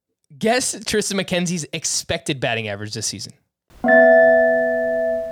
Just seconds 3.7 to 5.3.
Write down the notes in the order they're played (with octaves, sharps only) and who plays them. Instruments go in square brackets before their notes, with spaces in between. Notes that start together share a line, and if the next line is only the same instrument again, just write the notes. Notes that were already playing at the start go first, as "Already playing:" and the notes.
[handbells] B3 E5 A6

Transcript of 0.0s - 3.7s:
guess Tristan McKenzie's expected batting average this season.